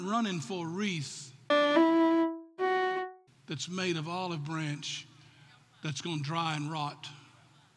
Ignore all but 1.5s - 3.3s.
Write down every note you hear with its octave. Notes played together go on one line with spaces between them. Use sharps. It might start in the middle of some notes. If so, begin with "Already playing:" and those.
Already playing: D4
E4
F#4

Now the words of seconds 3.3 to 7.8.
that's made of olive branch that's going to dry and rot.